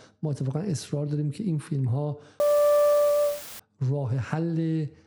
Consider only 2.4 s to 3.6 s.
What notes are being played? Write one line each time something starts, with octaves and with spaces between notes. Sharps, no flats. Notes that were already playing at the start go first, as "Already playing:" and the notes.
Already playing: D5